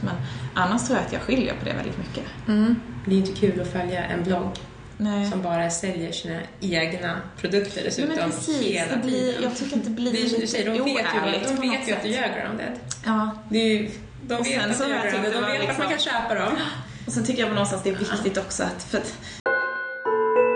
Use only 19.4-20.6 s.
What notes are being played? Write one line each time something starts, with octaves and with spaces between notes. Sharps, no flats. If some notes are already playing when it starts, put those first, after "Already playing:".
C5 F#6
F#6
A4 B5
B4 E7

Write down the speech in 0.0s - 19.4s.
Men annars tror jag att jag skiljer på det väldigt mycket. Det är inte kul att följa en blogg Nej. som bara säljer sina egna produkter dessutom men precis, hela det blir, tiden. jag tycker att det blir Det är, lite säger, de vet ju, de vet ju att du gör grounded. Ja. Det är, ju- de Och vet att du tyckt grounded, de vet att man kan liksom- köpa dem. Och sen tycker jag någonstans det är viktigt också att, för att